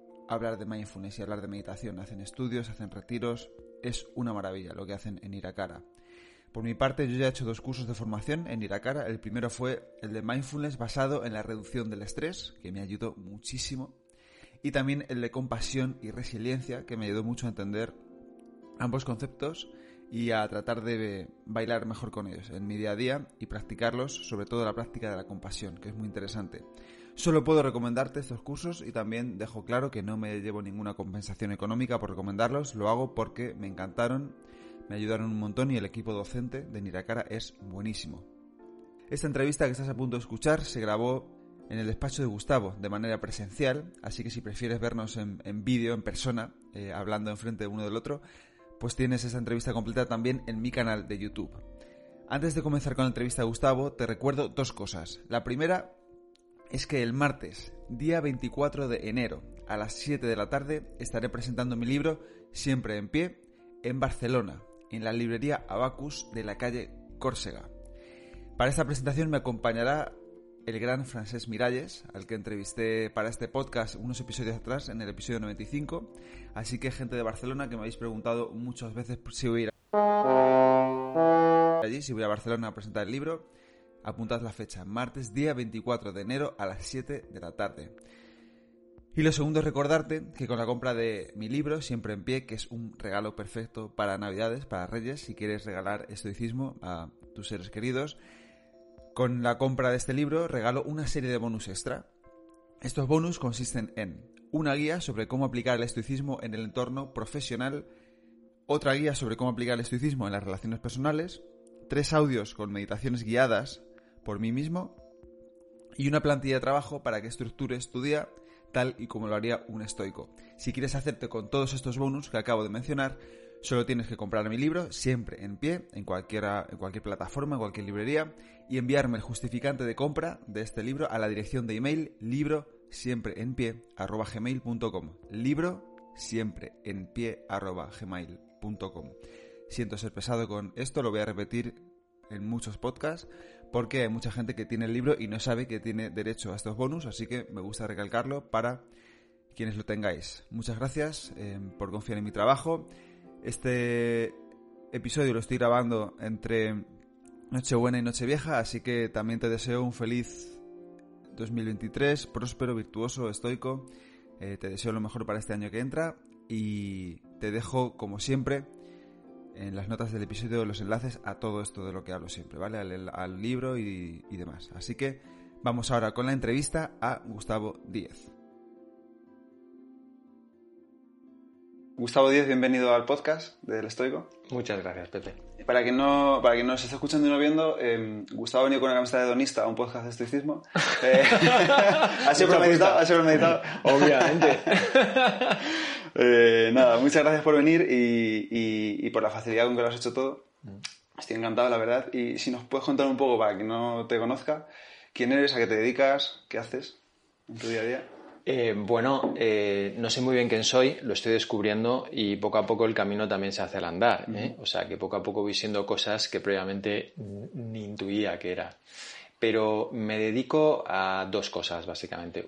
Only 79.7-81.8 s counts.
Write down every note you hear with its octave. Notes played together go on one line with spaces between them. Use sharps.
G#3
C3
E3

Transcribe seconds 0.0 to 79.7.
hablar de mindfulness y hablar de meditación. Hacen estudios, hacen retiros, es una maravilla lo que hacen en Niracara. Por mi parte, yo ya he hecho dos cursos de formación en Iracara. El primero fue el de mindfulness basado en la reducción del estrés, que me ayudó muchísimo. Y también el de compasión y resiliencia, que me ayudó mucho a entender ambos conceptos y a tratar de bailar mejor con ellos en mi día a día y practicarlos, sobre todo la práctica de la compasión, que es muy interesante. Solo puedo recomendarte estos cursos y también dejo claro que no me llevo ninguna compensación económica por recomendarlos, lo hago porque me encantaron me ayudaron un montón y el equipo docente de Niracara es buenísimo. Esta entrevista que estás a punto de escuchar se grabó en el despacho de Gustavo de manera presencial, así que si prefieres vernos en, vídeo, en persona, eh, hablando enfrente de uno del otro, pues tienes esa entrevista completa también en mi canal de YouTube. Antes de comenzar con la entrevista de Gustavo, te recuerdo dos cosas. La primera es que el martes, día 24 de enero, a las 7 de la tarde, estaré presentando mi libro Siempre en pie en Barcelona, en la librería Abacus de la calle Córcega. Para esta presentación me acompañará el gran Francés Miralles, al que entrevisté para este podcast unos episodios atrás, en el episodio 95. Así que gente de Barcelona que me habéis preguntado muchas veces si voy a ir